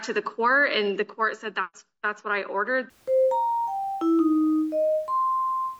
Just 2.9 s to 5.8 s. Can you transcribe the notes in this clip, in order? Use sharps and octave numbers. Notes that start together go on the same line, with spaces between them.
C5
A#5
G5
E4
D#4
D#5
C6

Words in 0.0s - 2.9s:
to the court and the court said that's what I ordered,